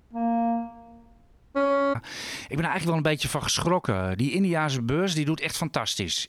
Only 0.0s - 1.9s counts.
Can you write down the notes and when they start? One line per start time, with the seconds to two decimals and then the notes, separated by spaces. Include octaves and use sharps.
0.13 A#3
1.56 C#4